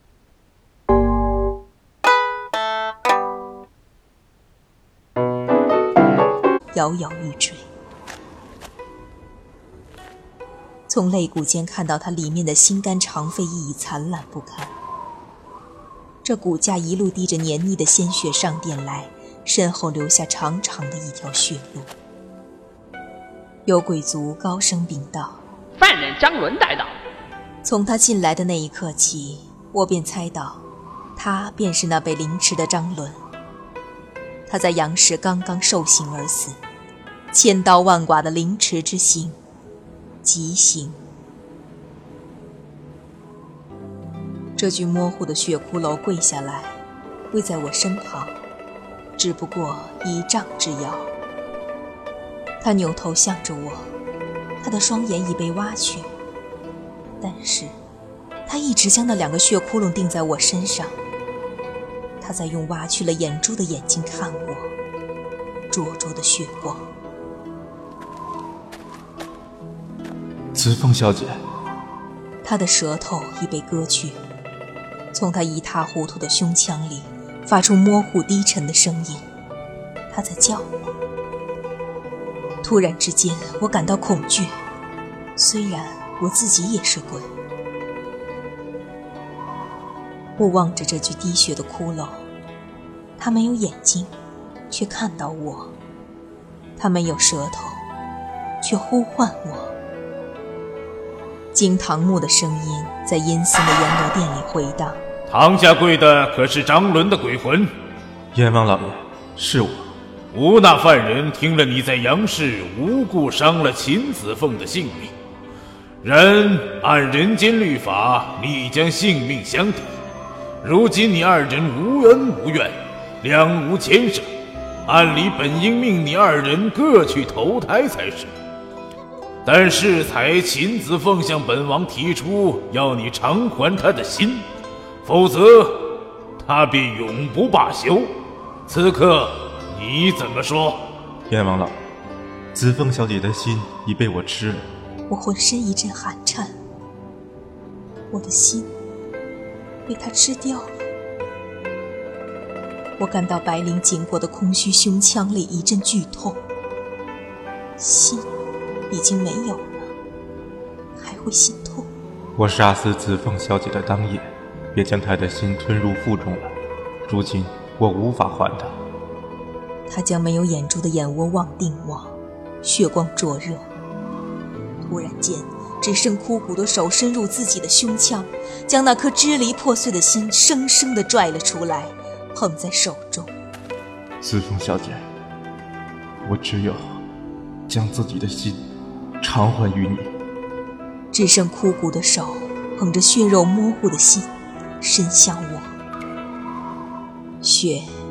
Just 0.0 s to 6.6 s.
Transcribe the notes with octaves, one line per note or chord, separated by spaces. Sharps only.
G1 A#3 G4 D5 G#5 C6
G#4 B4
A3
G3 B3
B2
B3 C4 D4 E4 G#4 B4
F#4 A4 D#5
C2 D3 C4 E4 F4 F5
G#4 B4 C#5 D5 A5
C#4 F#4 G4 C5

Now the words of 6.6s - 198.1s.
摇摇欲坠。从肋骨间看到他里面的心肝肠肺亦已残烂不堪。这骨架一路滴着黏腻的鲜血上殿来，身后留下长长的一条血路。有鬼卒高声禀道：“犯人张伦带到。”从他进来的那一刻起，我便猜到，他便是那被凌迟的张伦。他在杨氏刚刚受刑而死，千刀万剐的凌迟之刑，极刑。这具模糊的血骷髅跪下来，跪在我身旁，只不过一丈之遥。他扭头向着我，他的双眼已被挖去，但是，他一直将那两个血窟窿钉在我身上。他在用挖去了眼珠的眼睛看我，灼灼的血光。子凤小姐，他的舌头已被割去，从他一塌糊涂的胸腔里发出模糊低沉的声音，他在叫我。突然之间，我感到恐惧，虽然我自己也是鬼。我望着这具滴血的骷髅，他没有眼睛，却看到我；他没有舌头，却呼唤我。金堂木的声音在阴森的阎罗殿里回荡。堂下跪的可是张伦的鬼魂？阎王老爷，是我。吴那犯人听了你在杨氏无故伤了秦子凤的性命，人按人间律法，你将性命相抵。如今你二人无恩无怨，两无牵涉，按理本应命你二人各去投胎才是。但是才秦子凤向本王提出要你偿还他的心，否则他便永不罢休。此刻你怎么说？阎王老，子凤小姐的心已被我吃了。我浑身一阵寒颤，我的心。被他吃掉了，我感到白绫紧裹的空虚胸腔里一阵剧痛，心已经没有了，还会心痛。我杀死子凤小姐的当夜，便将她的心吞入腹中了，如今我无法还她。他将没有眼珠的眼窝望定我，血光灼热，突然间。只剩枯骨的手伸入自己的胸腔，将那颗支离破碎的心生生地拽了出来，捧在手中。司凤小姐，我只有将自己的心偿还于你。只剩枯骨的手捧着血肉模糊的心，伸向我。血